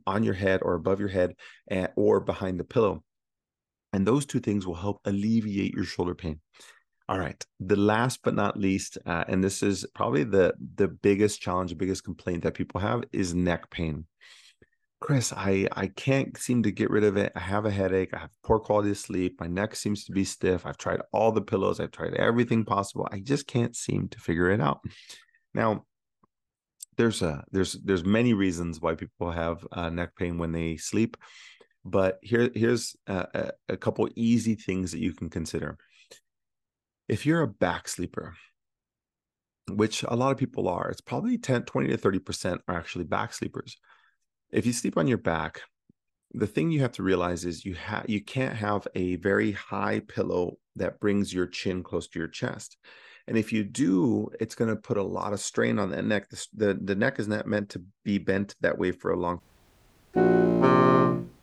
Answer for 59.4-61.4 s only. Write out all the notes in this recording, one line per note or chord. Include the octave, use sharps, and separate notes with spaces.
A#1 F#4
C3